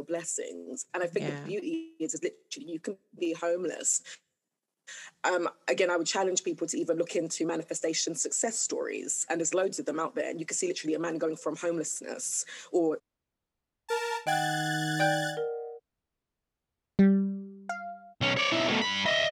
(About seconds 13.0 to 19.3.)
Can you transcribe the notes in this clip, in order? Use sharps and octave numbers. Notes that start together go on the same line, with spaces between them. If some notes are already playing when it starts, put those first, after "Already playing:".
A#4 A5
D#3 D#5 F#5 G5 F#6 G#6 A6
D5 G5 G6
A#4
G3
F5
B1 C#4
C#5 D5
B1 E4
B2 A3
G2 B5
D#5 E5